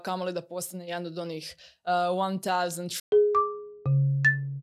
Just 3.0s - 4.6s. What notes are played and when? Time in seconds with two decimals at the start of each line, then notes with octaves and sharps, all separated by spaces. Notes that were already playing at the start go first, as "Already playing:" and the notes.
3.12 G#4
3.35 D6
3.86 C#3
4.25 A6